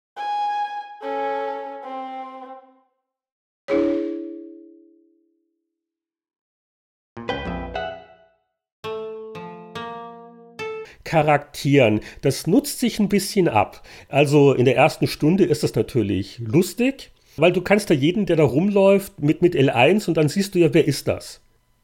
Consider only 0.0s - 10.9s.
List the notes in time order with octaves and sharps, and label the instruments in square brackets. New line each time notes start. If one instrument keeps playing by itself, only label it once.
[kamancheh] G#5
C#4 A4
C4
[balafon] D4 E4 G#4 C#5
[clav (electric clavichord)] A#2
[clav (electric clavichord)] C#2 C#4 [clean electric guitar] B4 G5
[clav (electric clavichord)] A#1 F2 E5
[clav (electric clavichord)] G#4 [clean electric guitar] E5 F#5
[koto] A3
F3
A#3
A4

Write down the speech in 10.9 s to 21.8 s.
Charakteren. Das nutzt sich ein bisschen ab. Also in der ersten Stunde ist das natürlich lustig, weil du kannst da jeden, der da rumläuft, mit, mit L1 und dann siehst du ja, wer ist das?